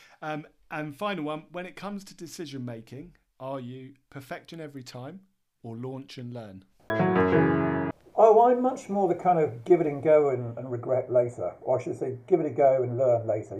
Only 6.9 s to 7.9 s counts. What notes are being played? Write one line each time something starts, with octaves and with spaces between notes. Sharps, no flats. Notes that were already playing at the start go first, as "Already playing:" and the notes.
Already playing: A2 G#6
F#3
F#2
C#3 E3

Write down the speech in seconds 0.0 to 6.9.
Um, and final one: when it comes to decision making, are you perfection every time or launch and learn?